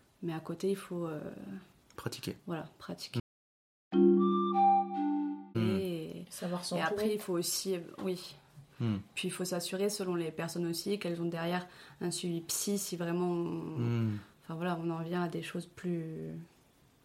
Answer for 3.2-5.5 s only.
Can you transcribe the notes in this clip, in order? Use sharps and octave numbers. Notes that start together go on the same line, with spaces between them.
G3 C#4 D#4 F4
D6
G5
D4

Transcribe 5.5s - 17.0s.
Et, Savoir et après, il faut aussi, euh, oui, Hmm. puis il faut s'assurer, selon les personnes aussi, qu'elles ont derrière un suivi psy si vraiment. on- Hmm. Enfin voilà, on en vient à des choses plus.